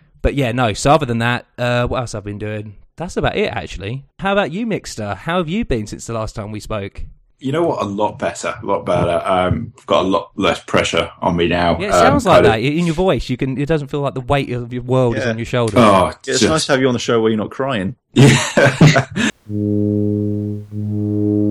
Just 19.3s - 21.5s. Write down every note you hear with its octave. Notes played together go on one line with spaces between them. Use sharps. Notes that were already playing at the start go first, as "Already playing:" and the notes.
G#2
G#2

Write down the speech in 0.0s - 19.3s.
But yeah, no. So other than that, uh, what else I've been doing? That's about it, actually. How about you, Mixter? How have you been since the last time we spoke? You know what? A lot better, a lot better. Um, I've got a lot less pressure on me now. Yeah, it Um, sounds like kind of- that in your voice. You can. It doesn't feel like the weight of your world is on your shoulders. Oh, Yeah, it's just- nice to have you on the show where you're not crying. yeah,